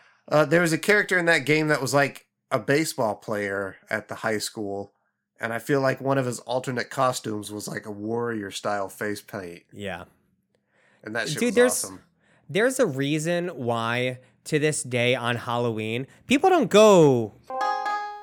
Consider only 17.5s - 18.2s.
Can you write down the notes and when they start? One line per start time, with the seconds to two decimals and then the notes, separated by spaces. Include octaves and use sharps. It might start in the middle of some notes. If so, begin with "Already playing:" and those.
Already playing: C4
17.61 G#4
17.86 G#4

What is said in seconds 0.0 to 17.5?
uh, there was a character in that game that was like a baseball player at the high school, and I feel like one of his alternate costumes was like a warrior style face paint, Yeah. and that shit Dude, was there's- awesome. There's a reason why to this day on Halloween people don't go